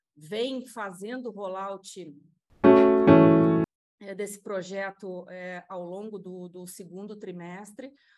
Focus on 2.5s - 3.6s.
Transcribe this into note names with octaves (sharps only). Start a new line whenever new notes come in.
A3 C#4 F#4
E3 A3 C#4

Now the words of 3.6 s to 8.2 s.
é, desse projeto é, ao longo do, do segundo trimestre.